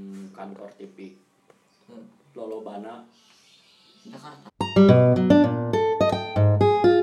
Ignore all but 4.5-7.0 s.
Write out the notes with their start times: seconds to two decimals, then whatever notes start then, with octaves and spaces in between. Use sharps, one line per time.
4.61 A#5
4.76 G3
4.89 B2
5.16 F#3
5.30 D4
5.44 A#2
5.73 A4
6.01 D#5
6.12 G5
6.36 G#2
6.61 G#4
6.84 F4